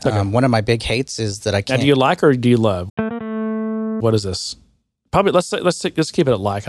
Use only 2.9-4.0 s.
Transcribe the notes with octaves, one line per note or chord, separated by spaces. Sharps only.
A3
A#3
A3